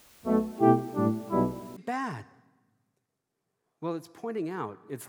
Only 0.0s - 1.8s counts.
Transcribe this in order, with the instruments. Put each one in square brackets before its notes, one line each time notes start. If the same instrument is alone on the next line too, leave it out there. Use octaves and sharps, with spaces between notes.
[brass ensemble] B1 B2 A3
B2 A3 E4 G4
A2 G3 D4
B1 B2 G3 E4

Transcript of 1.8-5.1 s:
bad? Well, it's pointing out, it's